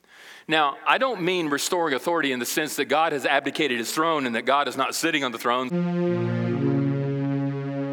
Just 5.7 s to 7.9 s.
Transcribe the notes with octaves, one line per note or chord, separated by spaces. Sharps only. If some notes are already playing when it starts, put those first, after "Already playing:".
Already playing: F3
A#2
C#3